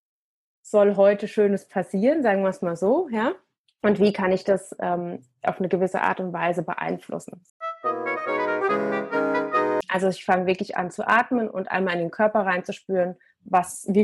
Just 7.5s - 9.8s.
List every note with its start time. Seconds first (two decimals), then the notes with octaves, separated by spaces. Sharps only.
7.62 E5
7.83 B2 A#3 E4 D#5
8.05 C#5
8.16 D#5
8.25 B2 G#3 D#4 C#5
8.36 B4
8.47 A#4
8.61 G4
8.68 C#3 E3 G#3 G#4
8.90 G4
9.10 D#3 G#3 C#4 A#4
9.32 B4
9.53 B2 G#3 D#4 D#5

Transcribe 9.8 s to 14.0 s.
Also ich fange wirklich an zu atmen und einmal in den Körper reinzuspüren, was, wie